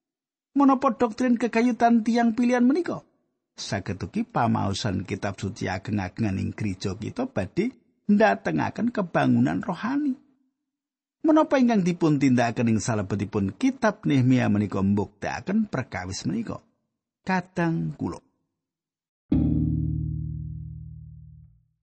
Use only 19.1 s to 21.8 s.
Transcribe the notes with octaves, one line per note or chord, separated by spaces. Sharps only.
A#1 D#2 C4 D4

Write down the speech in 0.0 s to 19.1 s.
Menapa doktrin kegayutan tiang pilihan menika? saged ugi pamaosan kitab suci ageng-agengan ing gereja kita badhe ndatengaken kebangunan rohani. Menapa ingkang dipun tindakaken ing salebetipun kitab Nehemia menika mbuktekaken perkawis menika? Kadang kula.